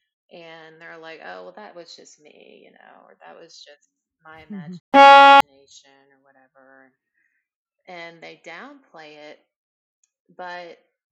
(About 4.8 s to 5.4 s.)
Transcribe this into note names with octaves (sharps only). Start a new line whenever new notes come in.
C#4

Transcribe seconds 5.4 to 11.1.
imagination or whatever. And they downplay it. But